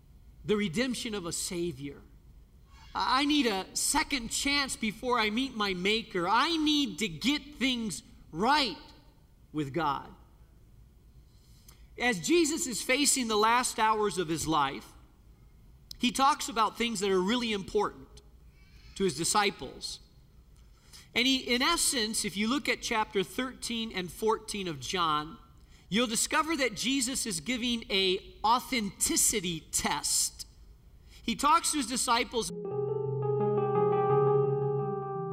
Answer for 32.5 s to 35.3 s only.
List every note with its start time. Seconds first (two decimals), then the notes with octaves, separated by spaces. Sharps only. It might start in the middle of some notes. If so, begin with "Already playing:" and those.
Already playing: F3 G#3 G#4
32.65 G4
32.71 C3 G#4
32.89 A4
33.06 C3
33.22 G#4
33.40 G#3 G#4
33.57 G4
33.75 F3 G#4
33.92 G4
34.10 C#3 G#4
34.27 G#4
34.44 C#3 G4
34.62 G#4
34.79 G3 G4
35.03 G4
35.15 E3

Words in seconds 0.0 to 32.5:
the redemption of a Savior. I need a second chance before I meet my Maker. I need to get things right with God as Jesus is facing the last hours of his life, he talks about things that are really important to his disciples. And he, in essence, if you look at chapter 13 and 14 of John, you'll discover that Jesus is giving a authenticity test. He talks to his disciples